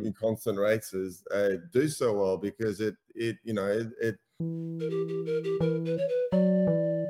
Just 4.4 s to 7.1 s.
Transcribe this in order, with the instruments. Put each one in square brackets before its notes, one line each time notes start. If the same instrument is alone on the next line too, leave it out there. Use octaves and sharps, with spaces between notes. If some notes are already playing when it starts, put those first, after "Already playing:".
Already playing: [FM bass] E3
[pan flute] A#4
G4
G4
A#4
G4
[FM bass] E3 [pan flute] A#4
[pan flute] B4
C#5
B4
[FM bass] F#3 [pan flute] D5
[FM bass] E3